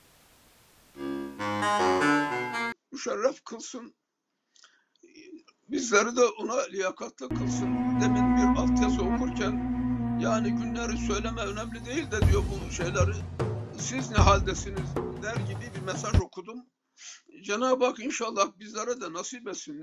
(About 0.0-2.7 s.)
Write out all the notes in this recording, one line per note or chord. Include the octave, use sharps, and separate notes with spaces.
C#2
G#2
G#3
F#2
D3
B2
A#3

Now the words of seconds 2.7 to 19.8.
müşerref kılsın. Bizleri de ona liyakatlı kılsın. Demin bir altyazı okurken yani günleri söyleme önemli değil de diyor bu şeyleri. Siz ne haldesiniz der gibi bir mesaj okudum. Cenab-ı Hak inşallah bizlere de nasip etsin.